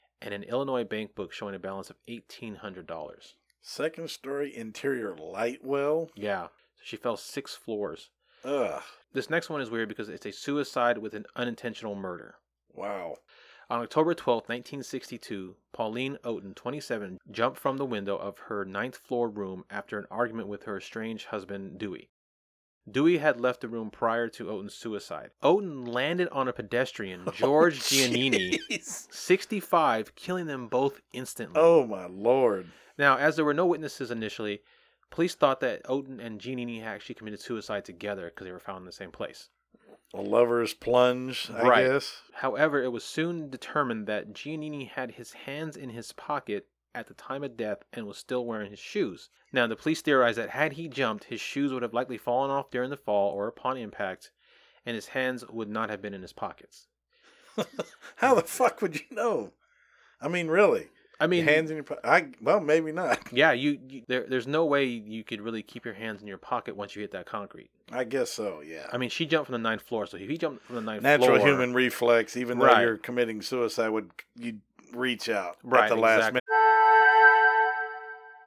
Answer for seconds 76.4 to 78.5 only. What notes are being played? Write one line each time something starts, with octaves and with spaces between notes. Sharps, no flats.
A4 F#5 B5 G6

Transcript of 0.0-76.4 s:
and an Illinois bank book showing a balance of $1,800. Second story interior light well. Yeah. She fell six floors. Ugh. This next one is weird because it's a suicide with an unintentional murder. Wow. On October 12, 1962, Pauline Otton, 27, jumped from the window of her ninth floor room after an argument with her estranged husband, Dewey. Dewey had left the room prior to Otton's suicide. Otton landed on a pedestrian, oh, George Giannini, 65, killing them both instantly. Oh my lord. Now, as there were no witnesses initially, police thought that Otton and Giannini actually committed suicide together because they were found in the same place. A lover's plunge, I Right. guess. However, it was soon determined that Giannini had his hands in his pocket at the time of death and was still wearing his shoes. Now, the police theorized that had he jumped, his shoes would have likely fallen off during the fall or upon impact, and his hands would not have been in his pockets. How the fuck would you know? I mean, really? I mean, hands in your pocket? I well, maybe not. yeah, you, you there, there's no way you could really keep your hands in your pocket once you hit that concrete. I guess so. Yeah. I mean, she jumped from the ninth floor, so if he jumped from the ninth floor, Natural floor, human reflex. Even though you're committing suicide, would you reach out Right, at the last exactly.